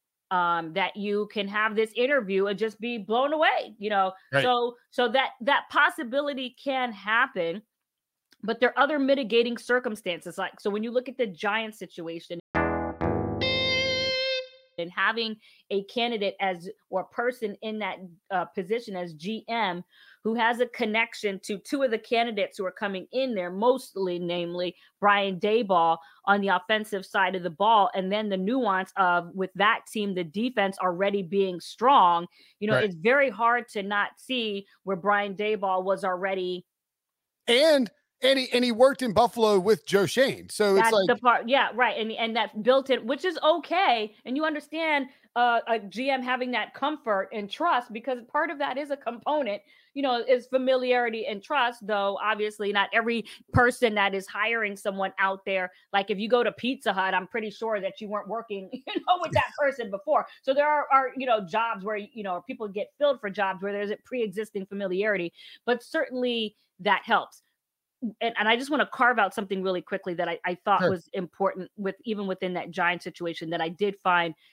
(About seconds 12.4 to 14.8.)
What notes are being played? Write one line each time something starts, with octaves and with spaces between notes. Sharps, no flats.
E2 G#3 D4
G#1 E2
C5